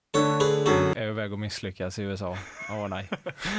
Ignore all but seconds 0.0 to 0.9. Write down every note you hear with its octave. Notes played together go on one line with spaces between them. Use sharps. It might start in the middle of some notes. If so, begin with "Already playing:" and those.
D3 A3 D4 A4 C#5
G#4 B4
F#2 D3 F#3 F#4 A4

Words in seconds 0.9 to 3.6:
är på väg att misslyckas i USA. Åh nej.